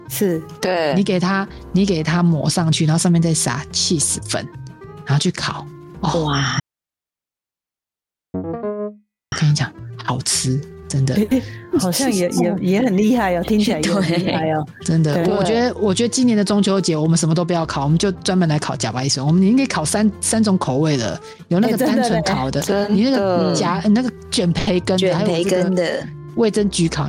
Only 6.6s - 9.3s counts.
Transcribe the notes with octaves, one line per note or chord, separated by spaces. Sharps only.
F#2
E3
A#3
G#3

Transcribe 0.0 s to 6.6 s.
是对，你给它，你给它抹上去，然后上面再撒起司粉，然后去烤。哦、哇！